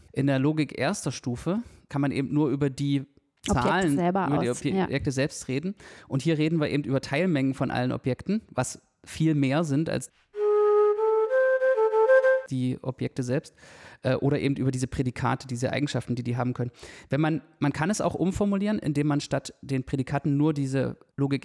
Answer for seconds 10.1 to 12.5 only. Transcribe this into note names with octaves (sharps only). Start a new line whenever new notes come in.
G#4
A4
C5
C5
A4
A4
C5
C5